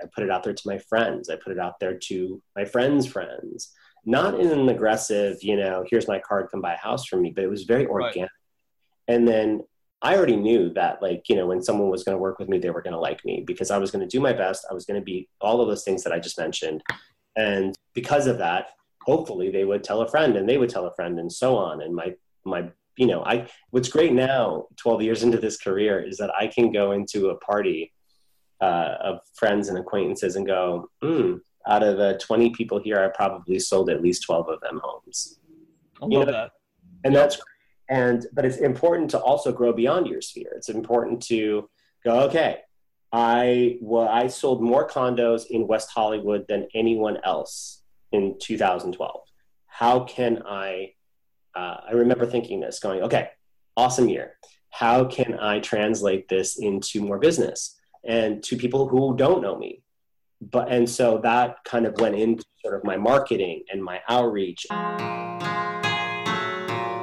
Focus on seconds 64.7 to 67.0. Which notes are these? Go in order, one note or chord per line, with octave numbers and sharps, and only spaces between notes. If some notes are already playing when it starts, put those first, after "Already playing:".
Already playing: F3 G#3
A#2
F3 G#3
A#2 G#4
F#3 A3
A#2